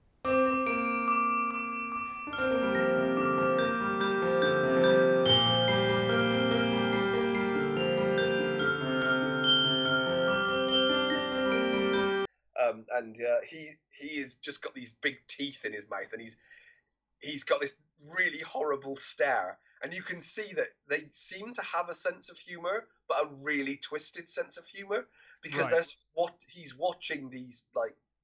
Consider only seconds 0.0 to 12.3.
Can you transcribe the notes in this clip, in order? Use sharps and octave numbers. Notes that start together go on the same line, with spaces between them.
C4 D6
C4
A#3 D7
D6
D6
D6
D4
F6
C4
A#3
G3
F3 A#6
C3
D3 D6
F3
A#3 G6
G3
G3 G6
F3
D3 G6
C3
F3
G3 G6
A#2 G7
F3
G3 C7
G3
A#3 F6
C4
A#3 F6
G3
G3 C7
A#3
G3 C7
D3
F3 F7
G3
A#3 G6
D3
D3 F6
C3
C3 F6
D3
G7
C3
C3 F6
F3
G3 D6
C4
C4 G7
D4
D4 A#6
C4
G3
A#3 D7
G3
G3 G6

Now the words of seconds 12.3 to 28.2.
Um, and uh, he he has just got these big teeth in his mouth and he's he's got this really horrible stare and you can see that they seem to have a sense of humor but a really twisted sense of humor because Right. there's what he's watching these like